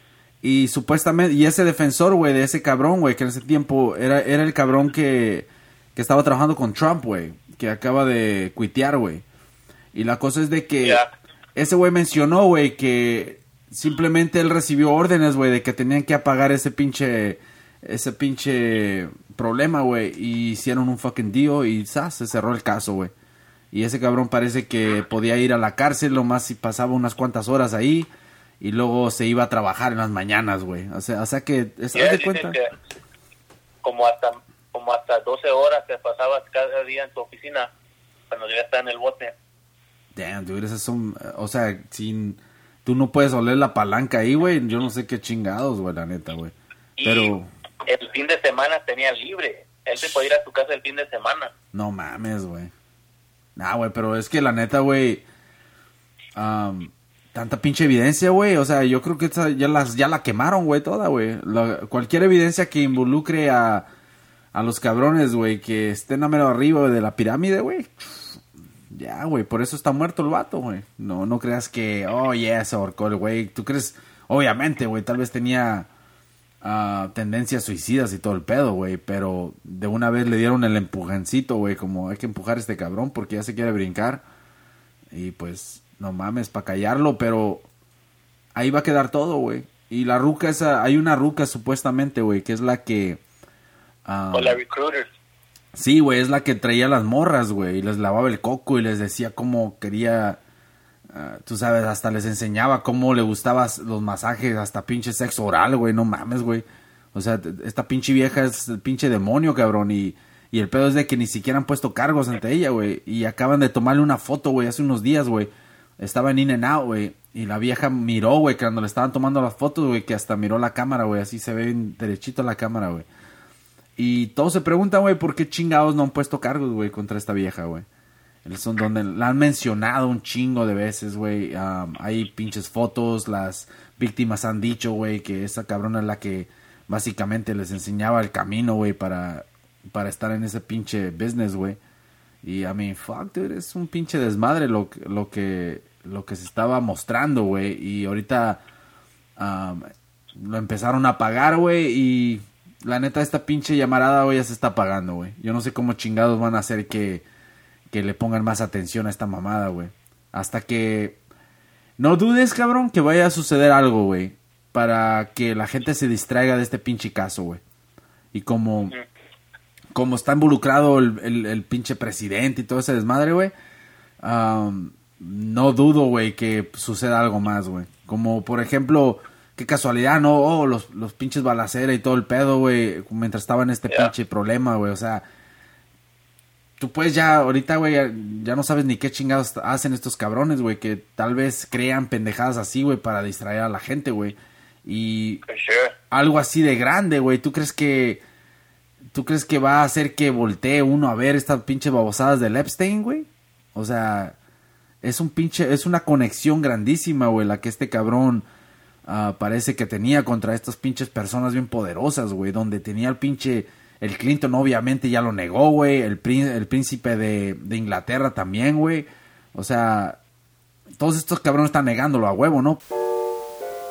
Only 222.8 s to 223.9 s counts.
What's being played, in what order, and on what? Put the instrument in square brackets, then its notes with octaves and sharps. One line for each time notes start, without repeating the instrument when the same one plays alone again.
[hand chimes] F#4 A#4 D5 F#5 A5
G#4 C5 F5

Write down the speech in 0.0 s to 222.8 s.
Y supuestamente, y ese defensor, güey, de ese cabrón, güey, que en ese tiempo era, era el cabrón que, que estaba trabajando con Trump, güey, que acaba de cuitear, güey. Y la cosa es de que ese güey mencionó, güey, que simplemente él recibió órdenes, güey, de que tenían que apagar ese pinche, ese pinche problema, güey, y hicieron un fucking deal y ¡zas! se cerró el caso, güey. Y ese cabrón parece que podía ir a la cárcel lo más si pasaba unas cuantas horas ahí y luego se iba a trabajar en las mañanas, güey. O sea, o sea que, ¿te Ya das dicen cuenta? que como hasta como hasta 12 horas te pasabas cada día en tu oficina cuando ya está en el bote. Damn, dude, esas son, o sea, sin, tú no puedes oler la palanca ahí, güey. Yo no sé qué chingados, güey, la neta, güey. Pero, el fin de semana tenía libre. Él se podía ir a su casa el fin de semana. no mames, güey. Nah, güey, pero es que la neta, güey, am, tanta pinche evidencia, güey. O sea, yo creo que ya, las, ya la quemaron, güey, toda, güey. Cualquier evidencia que involucre a, a los cabrones, güey, que estén a menos arriba de la pirámide, güey. Ya, güey, por eso está muerto el vato, güey. No, no creas que, oh, yeah, se ahorcó güey. Tú crees, obviamente, güey, tal vez tenía uh, tendencias suicidas y todo el pedo, güey. Pero de una vez le dieron el empujancito, güey, como hay que empujar a este cabrón porque ya se quiere brincar. Y pues, no mames, para callarlo, pero ahí va a quedar todo, güey. Y la ruca esa, hay una ruca supuestamente, güey, que es la que... o la recruiter. Sí, güey, es la que traía las morras, güey, y les lavaba el coco y les decía cómo quería, ah, tú sabes, hasta les enseñaba cómo le gustaban los masajes, hasta pinche sexo oral, güey, no mames, güey. O sea, esta pinche vieja es pinche demonio, cabrón, y, y el pedo es de que ni siquiera han puesto cargos ante ella, güey, y acaban de tomarle una foto, güey, hace unos días, güey. Estaba en In and Out, güey, y la vieja miró, güey, cuando le estaban tomando las fotos, güey, que hasta miró la cámara, güey, así se ve derechito la cámara, güey. Y todos se preguntan, güey, por qué chingados no han puesto cargos, güey, contra esta vieja, güey. Son donde la han mencionado un chingo de veces, güey. hay pinches fotos, las víctimas han dicho, güey, que esa cabrona es la que básicamente les enseñaba el camino, güey, para, para estar en ese pinche business, güey. Y a mí, fuck, dude, es un pinche desmadre lo, lo, que, lo que se estaba mostrando, güey. Y ahorita lo empezaron a pagar, güey, y la neta, esta pinche llamarada, güey, ya se está pagando, güey. Yo no sé cómo chingados van a hacer que, que le pongan más atención a esta mamada, güey. Hasta que... No dudes, cabrón, que vaya a suceder algo, güey. Para que la gente se distraiga de este pinche caso, güey. Y como... Como está involucrado el, el, pinche presidente y todo ese desmadre, güey. no dudo, güey, que suceda algo más, güey. Como, por ejemplo qué casualidad, ¿no? Oh, los, los pinches balacera y todo el pedo, güey, mientras estaba en este pinche problema, güey, o sea, tú puedes ya, ahorita, güey, ya, no sabes ni qué chingados hacen estos cabrones, güey, que tal vez crean pendejadas así, güey, para distraer a la gente, güey. Y algo así de grande, güey, ¿tú crees que... ¿Tú crees que va a hacer que voltee uno a ver estas pinches babosadas del Epstein, güey? O sea, es un pinche, es una conexión grandísima, güey, la que este cabrón Ah, parece que tenía contra estas pinches personas bien poderosas, güey, donde tenía el pinche... El Clinton obviamente ya lo negó, güey, el, el príncipe de, de Inglaterra también, güey. O sea, todos estos cabrones están negándolo a huevo, ¿no?